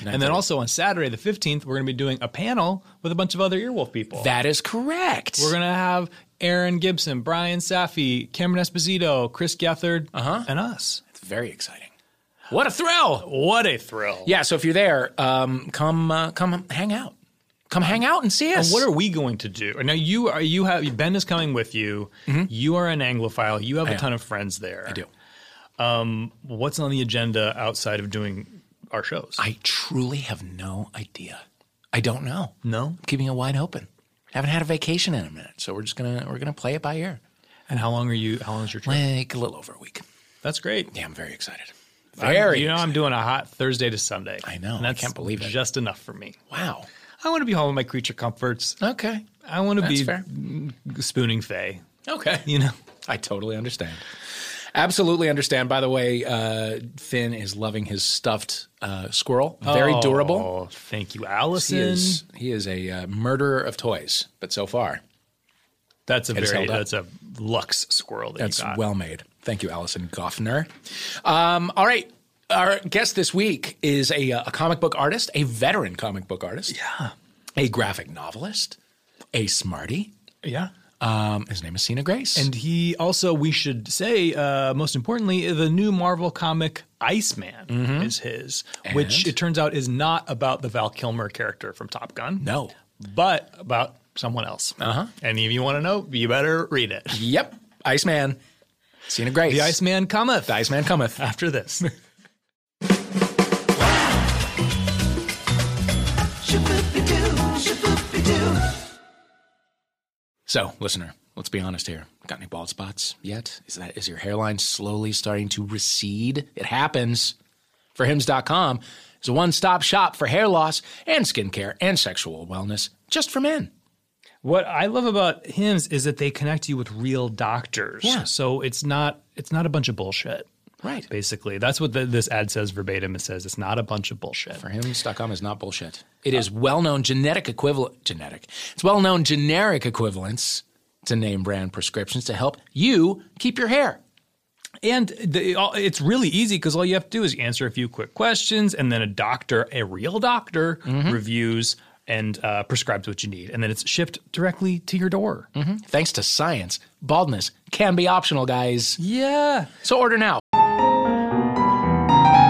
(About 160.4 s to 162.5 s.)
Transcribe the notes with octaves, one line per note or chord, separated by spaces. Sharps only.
G#3 A5
C4 A#5
A#3
B2
G3 B5
E2
C#3 A#5
G5
C#3 G#5